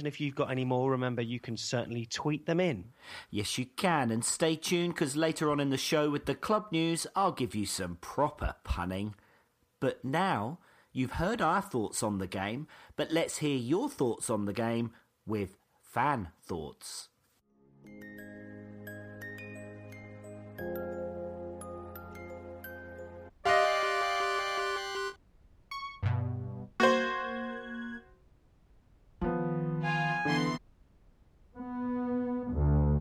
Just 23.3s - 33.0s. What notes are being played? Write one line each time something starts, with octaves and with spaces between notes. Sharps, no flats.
G4 D5 D#5 F5 C6 F#6
C#6
G2 B2
A#3 F#4 C5 F#6 G#6
D#3 F3 B3
F4 G#5
D3 E3 B3 C6
B3
D2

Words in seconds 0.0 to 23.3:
And if you've got any more, remember you can certainly tweet them in. Yes, you can. And stay tuned because later on in the show with the club news, I'll give you some proper punning. But now, you've heard our thoughts on the game, but let's hear your thoughts on the game with fan thoughts.